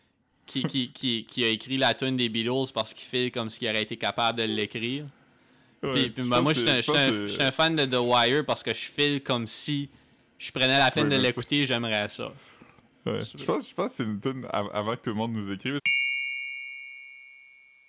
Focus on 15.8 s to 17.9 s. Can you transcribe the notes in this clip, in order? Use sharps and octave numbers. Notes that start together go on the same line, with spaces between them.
C#7 D7 F7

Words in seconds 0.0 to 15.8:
qui, qui, qui, qui a écrit la tune des Beatles parce qu'il fait comme s'il aurait été capable de l'écrire. Ouais, Puis, ben, moi, je suis un, fan de The Wire parce que je file comme si je prenais la peine de l'écouter, j'aimerais ça. Ouais. Je pense, je pense que c'est une tune avant que tout le monde nous écrive.